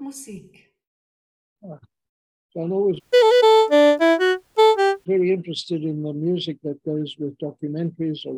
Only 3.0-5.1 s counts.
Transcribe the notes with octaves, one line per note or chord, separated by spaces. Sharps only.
B4
A4
B4
A4
D4
E4
F#4
A4
G4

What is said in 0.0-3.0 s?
Musik. So I'm always